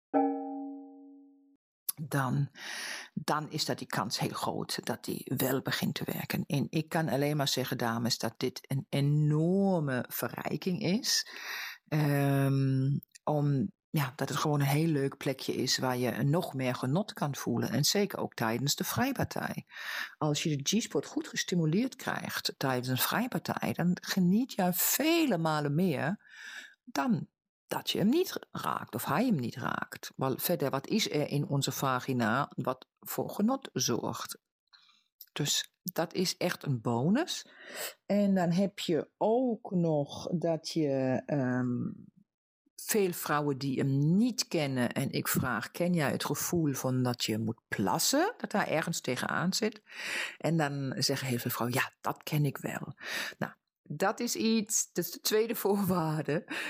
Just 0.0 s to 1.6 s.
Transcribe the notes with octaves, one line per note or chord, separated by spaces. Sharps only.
C#4 A#4 D#5 G5 G#5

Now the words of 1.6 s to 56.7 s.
dan, dan is dat die kans heel groot dat die wel begint te werken. En ik kan alleen maar zeggen, dames, dat dit een enorme verrijking is. Um, om, ja, dat het gewoon een heel leuk plekje is waar je nog meer genot kan voelen. En zeker ook tijdens de vrijpartij. Als je de G-spot goed gestimuleerd krijgt tijdens een vrijpartij, dan geniet je vele malen meer dan dat je hem niet raakt of hij hem niet raakt. Verder, wat is er in onze vagina wat voor genot zorgt? Dus dat is echt een bonus. En dan heb je ook nog dat je um, veel vrouwen die hem niet kennen en ik vraag, ken jij het gevoel van dat je moet plassen, dat daar ergens tegenaan zit? En dan zeggen heel veel vrouwen, ja, dat ken ik wel. Nou, dat is iets, dat is de tweede voorwaarde.